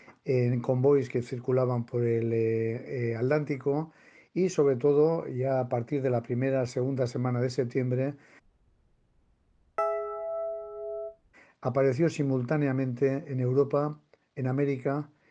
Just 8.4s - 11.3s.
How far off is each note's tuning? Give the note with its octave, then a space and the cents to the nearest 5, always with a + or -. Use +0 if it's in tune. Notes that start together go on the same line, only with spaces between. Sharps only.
G#4 +0 E5 +0